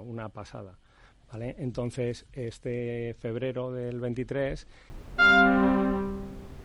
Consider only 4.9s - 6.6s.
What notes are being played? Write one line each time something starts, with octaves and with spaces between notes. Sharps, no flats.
G3 C4 F5